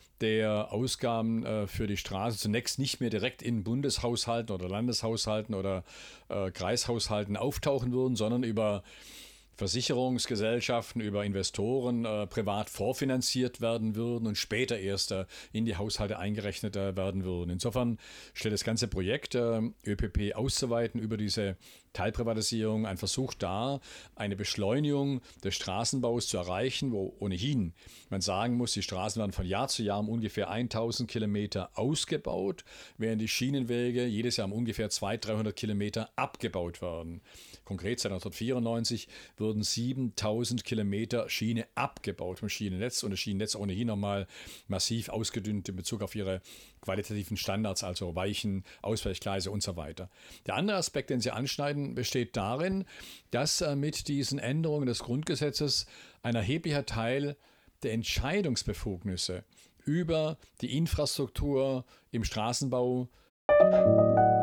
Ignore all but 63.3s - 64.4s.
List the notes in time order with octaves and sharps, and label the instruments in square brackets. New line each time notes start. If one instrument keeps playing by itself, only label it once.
[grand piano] D5
F#3 D#5
D#5
D5
A2
D#5
A3
F#5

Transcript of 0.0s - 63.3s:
der Ausgaben für die Straße zunächst nicht mehr direkt in Bundeshaushalten oder Landeshaushalten oder Kreishaushalten auftauchen würden, sondern über Versicherungsgesellschaften über Investoren äh, privat vorfinanziert werden würden und später erst äh, in die Haushalte eingerechnet äh, werden würden. Insofern stellt das ganze Projekt äh, ÖPP auszuweiten über diese Teilprivatisierung ein Versuch dar, eine Beschleunigung des Straßenbaus zu erreichen, wo ohnehin man sagen muss, die Straßen werden von Jahr zu Jahr um ungefähr 1000 Kilometer ausgebaut, während die Schienenwege jedes Jahr um ungefähr 200, 300 Kilometer abgebaut werden. Konkret seit 1994 wurden 7000 Kilometer Schiene abgebaut vom Schienennetz und das Schienennetz ohnehin nochmal massiv ausgedünnt in Bezug auf ihre qualitativen Standards, also Weichen, Ausweichgleise und so weiter. Der andere Aspekt, den Sie anschneiden, besteht darin, dass äh, mit diesen Änderungen des Grundgesetzes ein erheblicher Teil der Entscheidungsbefugnisse über die Infrastruktur im Straßenbau